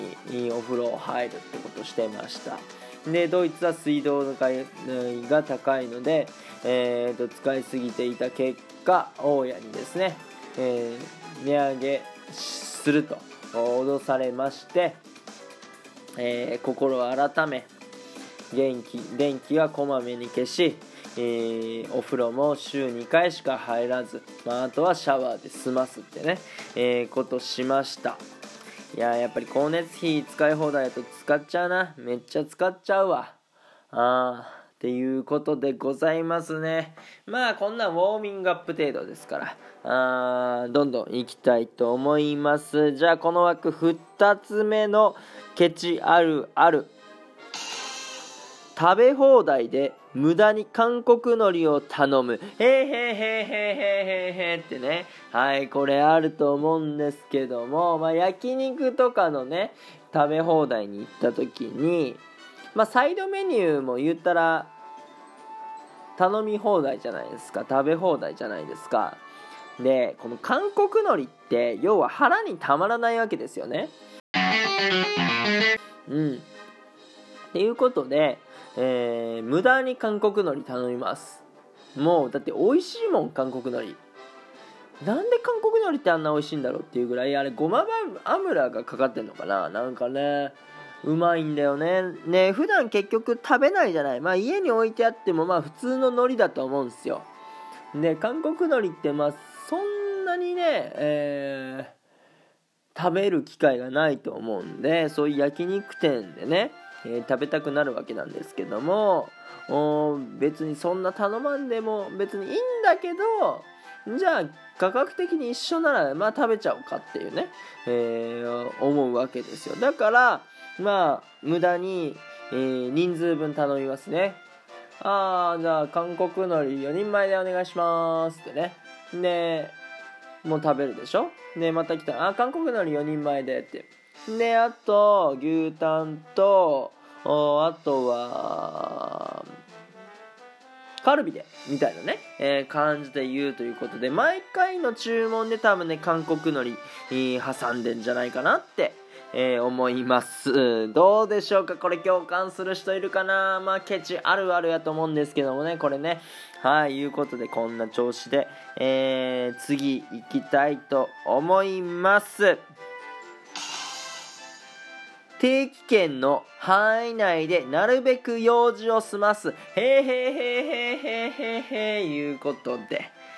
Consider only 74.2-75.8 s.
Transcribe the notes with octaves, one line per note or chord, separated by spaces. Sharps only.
F#2
A3
G4
G3
F#3
G#4
F2
A#2
G#3
A3